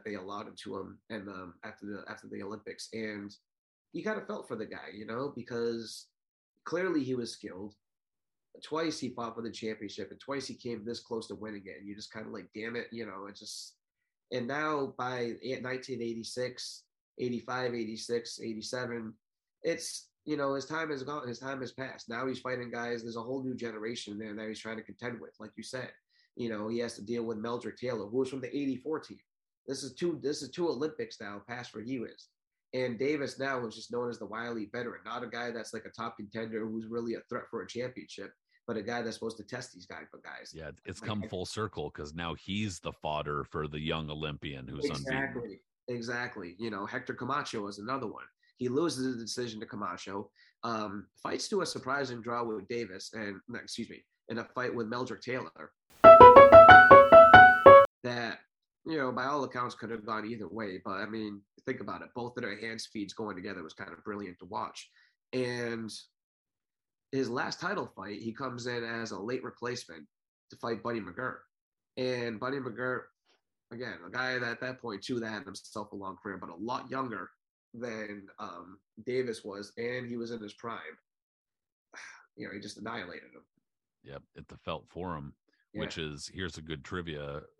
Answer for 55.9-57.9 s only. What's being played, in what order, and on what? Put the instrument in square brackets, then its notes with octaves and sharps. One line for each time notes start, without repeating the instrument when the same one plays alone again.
[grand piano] E5 E6
B4 B5
C#5 C#6
E5 E6
F#5 F#6
C#5 C#6
E5 E6
F#5 F#6
C#5 C#6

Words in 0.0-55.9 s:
they allotted to him and um, after the after the Olympics. And you kind of felt for the guy, you know, because clearly he was skilled. Twice he fought for the championship, and twice he came this close to winning it. And you just kind of like, damn it, you know, it just. And now by 1986, 85, 86, 87, it's you know his time has gone, his time has passed. Now he's fighting guys. There's a whole new generation there that he's trying to contend with, like you said. You know, he has to deal with Meldrick Taylor, who was from the 84 team. This is two. This is two Olympics now, past where he was. And Davis now is just known as the wily veteran, not a guy that's like a top contender who's really a threat for a championship, but a guy that's supposed to test these guys. But guys, yeah, it's come full circle because now he's the fodder for the young Olympian who's exactly, unbeaten. exactly. You know, Hector Camacho is another one. He loses the decision to Camacho. Um, fights to a surprising draw with Davis, and excuse me, in a fight with Meldrick Taylor